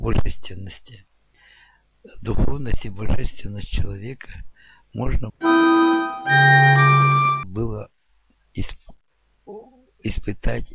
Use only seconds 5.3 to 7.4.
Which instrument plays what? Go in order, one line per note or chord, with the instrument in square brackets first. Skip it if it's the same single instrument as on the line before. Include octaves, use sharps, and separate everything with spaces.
[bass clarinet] E4 [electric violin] G5 D#6
[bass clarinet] C#3 [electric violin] G5 A#6
[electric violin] D6